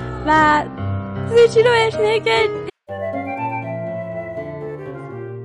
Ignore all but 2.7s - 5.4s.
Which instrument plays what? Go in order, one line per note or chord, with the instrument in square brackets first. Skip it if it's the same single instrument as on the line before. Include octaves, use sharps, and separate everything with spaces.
[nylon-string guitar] G2 [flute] D5
[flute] E5
[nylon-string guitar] C#4 [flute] F5
[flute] G5
[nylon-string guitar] A#2 [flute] A5
[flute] G5
[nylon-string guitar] F3 [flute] E5
[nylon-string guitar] A2
F2
D3
[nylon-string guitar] D2 [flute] A4
[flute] G4
[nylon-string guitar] C#3
[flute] F4
[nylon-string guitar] A#2 [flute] G4